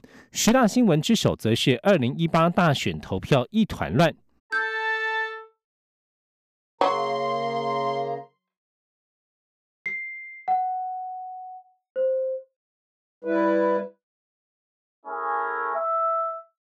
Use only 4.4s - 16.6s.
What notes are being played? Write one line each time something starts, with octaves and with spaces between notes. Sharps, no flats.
A4 A5 G6
C#3 F#3 A#3 A#5 C6
C7
F#5
C5
G3 E4 B4
A3 C#4 E4 G#4 A#4
E5